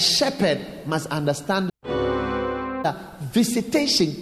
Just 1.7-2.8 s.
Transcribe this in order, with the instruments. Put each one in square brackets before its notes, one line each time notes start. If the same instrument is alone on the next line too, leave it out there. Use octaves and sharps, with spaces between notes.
[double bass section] C#2 G#2 C#3 [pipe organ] C4 [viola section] F#4 B4 D5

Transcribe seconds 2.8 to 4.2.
that visitation,